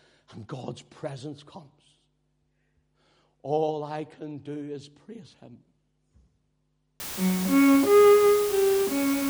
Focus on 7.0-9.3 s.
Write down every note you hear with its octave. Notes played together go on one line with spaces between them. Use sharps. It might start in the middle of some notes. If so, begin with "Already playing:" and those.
F#3
C#4
G#4
G4
C#4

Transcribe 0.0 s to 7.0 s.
and God's presence comes, all I can do is praise Him.